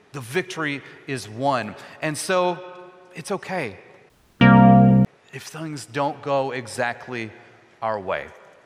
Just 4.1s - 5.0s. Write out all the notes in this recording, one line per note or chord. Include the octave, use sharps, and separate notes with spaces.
C2 A#3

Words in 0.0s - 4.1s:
The victory is won. And so it's okay